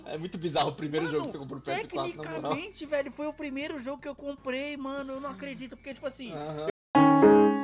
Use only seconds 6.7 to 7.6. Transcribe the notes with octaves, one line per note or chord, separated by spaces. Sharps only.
D#3 C#4
G#3 D#4 G#4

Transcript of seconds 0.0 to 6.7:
É muito bizarro o primeiro mano, jogo que você comprou pro PS4, Tecnicamente, velho, foi o primeiro jogo que eu comprei, mano, eu não acredito, porque, tipo assim, uh -huh,